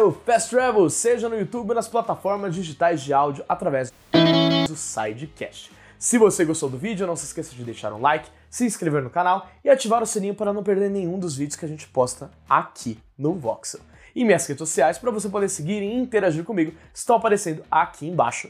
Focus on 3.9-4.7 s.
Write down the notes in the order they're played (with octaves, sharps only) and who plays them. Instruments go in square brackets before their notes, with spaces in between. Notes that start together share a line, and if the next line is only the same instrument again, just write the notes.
[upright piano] E3 E4 [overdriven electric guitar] D#4
[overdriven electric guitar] D#4
C#4
C#4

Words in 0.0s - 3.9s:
o Fast Travel, seja no YouTube ou nas plataformas digitais de áudio através